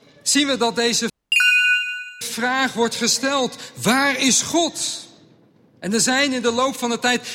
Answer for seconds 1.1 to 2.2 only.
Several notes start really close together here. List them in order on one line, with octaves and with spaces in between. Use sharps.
F7 D#7 F#6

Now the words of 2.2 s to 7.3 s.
vraag wordt gesteld: waar is God? En er zijn in de loop van de tijd